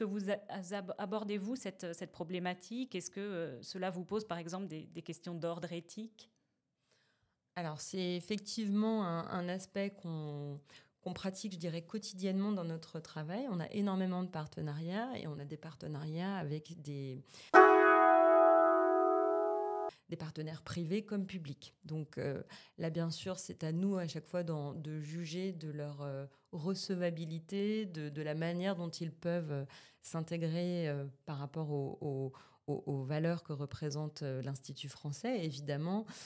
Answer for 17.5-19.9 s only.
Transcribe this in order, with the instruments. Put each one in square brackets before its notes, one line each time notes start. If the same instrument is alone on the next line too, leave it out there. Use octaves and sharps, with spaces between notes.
[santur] E4 F#4 G#4